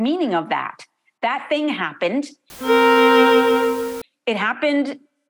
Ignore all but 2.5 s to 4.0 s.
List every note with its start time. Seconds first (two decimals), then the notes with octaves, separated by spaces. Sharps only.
2.64 C4 A#4